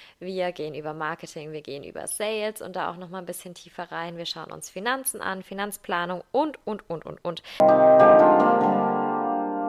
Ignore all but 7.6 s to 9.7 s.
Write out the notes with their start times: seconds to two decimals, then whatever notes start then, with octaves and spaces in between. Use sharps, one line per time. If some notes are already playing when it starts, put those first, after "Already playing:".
Already playing: C3 D#3 G3 F4
7.68 D#4 G4
7.99 D3 F3 G#3 D#4 G4
8.19 D4 F4
8.39 A#3 D4
8.61 D3 G3